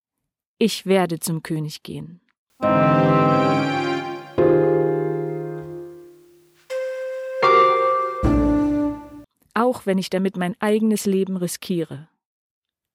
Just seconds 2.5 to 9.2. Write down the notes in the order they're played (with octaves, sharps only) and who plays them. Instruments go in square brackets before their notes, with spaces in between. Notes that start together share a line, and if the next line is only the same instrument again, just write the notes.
[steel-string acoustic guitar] G#2 [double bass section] D3 E3 [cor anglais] C4 [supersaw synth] G4
[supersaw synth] C#4 G5 D7
F4 G5
[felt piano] D#3 F4 G4 G#4 C5
[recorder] C5
[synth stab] F#4 G4 A#4 [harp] D6 C7
[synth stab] A#1 A2 C3 [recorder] D4